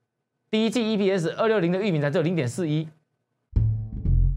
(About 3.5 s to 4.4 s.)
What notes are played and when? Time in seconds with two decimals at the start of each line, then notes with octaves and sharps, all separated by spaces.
3.56 A2
3.92 A1 F2
4.05 F1 C3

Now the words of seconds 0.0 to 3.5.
第一季 EPS 二六零的玉米才只有零点四一。